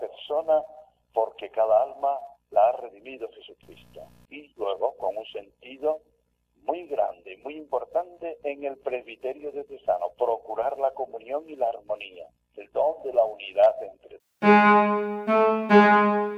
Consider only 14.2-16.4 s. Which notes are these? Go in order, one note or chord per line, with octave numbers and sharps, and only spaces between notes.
G#3
A3
G#3